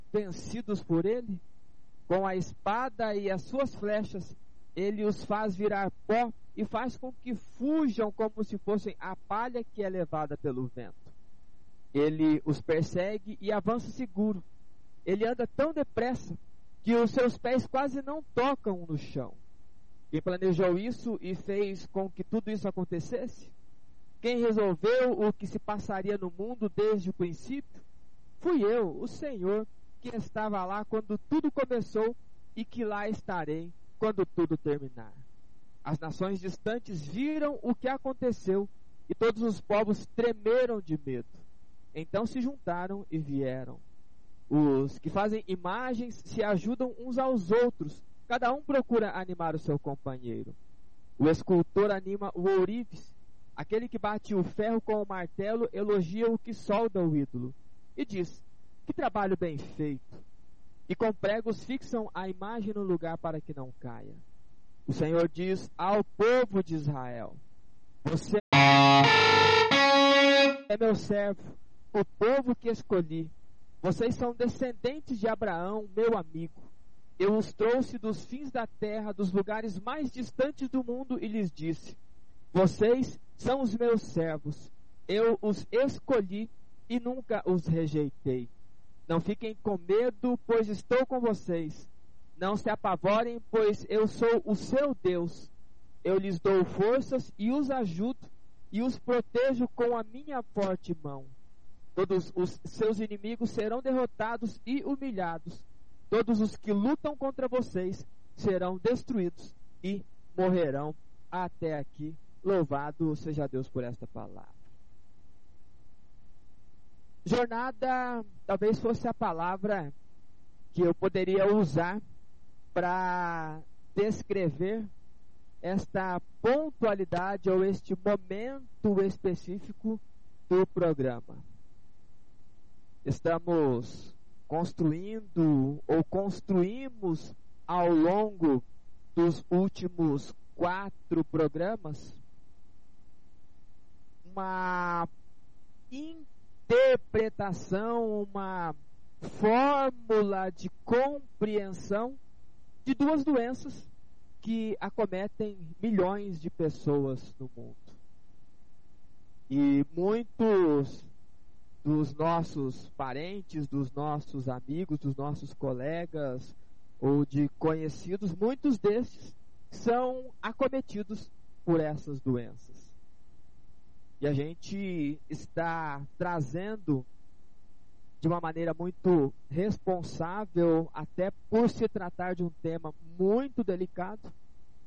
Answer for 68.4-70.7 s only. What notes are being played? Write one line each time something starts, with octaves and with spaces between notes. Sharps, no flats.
C#3
A4 A#4
C#4